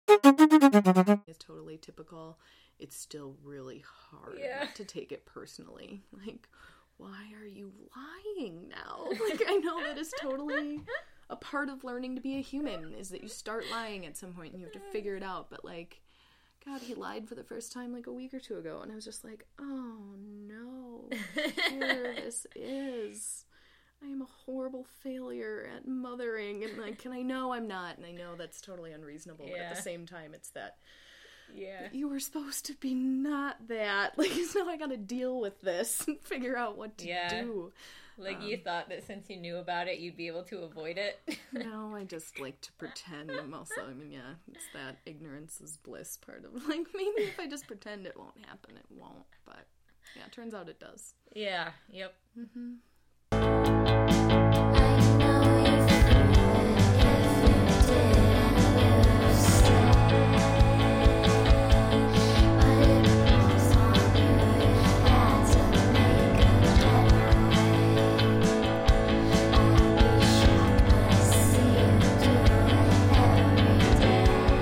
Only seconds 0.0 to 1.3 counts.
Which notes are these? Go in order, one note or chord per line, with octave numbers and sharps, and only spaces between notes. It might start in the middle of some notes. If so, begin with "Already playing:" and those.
G#4
C#4
D#4
D#4
C#4
G#3
F#3
F#3
G#3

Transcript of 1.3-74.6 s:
is totally typical it's still really hard Yeah. to take it personally. Like why are you lying now? Like i know that is totally a part of learning to be a human is that you start lying at some point and you have to figure it out but like god he lied for the first time like a week or two ago and i was just like oh no here this is I am a horrible failure at mothering, and like, and I know I'm not, and I know that's totally unreasonable. But at the same time, it's that Yeah. you were supposed to be not that. Like, so I got to deal with this and figure out what to Yeah. do. Like you um, thought that since you knew about it, you'd be able to avoid it. No, I just like to pretend. I'm also, I mean, yeah, it's that ignorance is bliss part of like maybe if I just pretend it won't happen, it won't. But yeah, it turns out it does. yeah. Yep. Hello